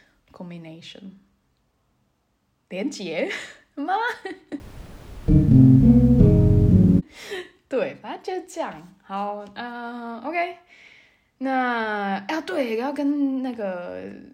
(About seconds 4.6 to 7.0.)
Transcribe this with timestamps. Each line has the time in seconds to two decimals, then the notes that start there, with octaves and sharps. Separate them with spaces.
5.28 C#2 F#2 D3 D#3
5.47 A2 C3
5.80 C2 A#3 B3
6.19 F1 F2 G#2 G#3
6.69 A1 F#2 A2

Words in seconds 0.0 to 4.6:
combination 连接吗？